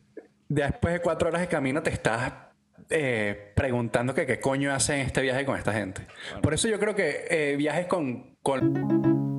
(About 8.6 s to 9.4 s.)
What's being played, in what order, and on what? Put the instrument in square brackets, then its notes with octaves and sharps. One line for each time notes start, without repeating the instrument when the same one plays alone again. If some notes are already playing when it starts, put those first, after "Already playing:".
[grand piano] C#3 [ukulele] E4
[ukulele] F#4
[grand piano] G#3
[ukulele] E4
[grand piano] C#3 [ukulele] E4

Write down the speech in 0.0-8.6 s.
Después de cuatro horas de camino te estás eh, preguntando que qué coño hacen este viaje con esta gente. Por eso yo creo que eh, viajes con, con